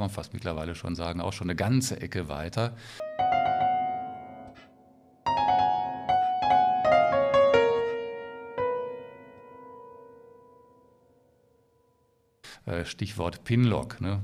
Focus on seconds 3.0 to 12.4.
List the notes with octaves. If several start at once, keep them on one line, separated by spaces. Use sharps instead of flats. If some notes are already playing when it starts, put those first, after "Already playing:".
Already playing: D#5
F#5
F5
F#5
F#5
A#5
G#5
F#5
G#5
F#5
G#5
F#5
D#5
F5
C#5
C#5
A#4
B4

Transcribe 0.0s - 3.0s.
man fast mittlerweile schon sagen, auch schon eine ganze Ecke weiter.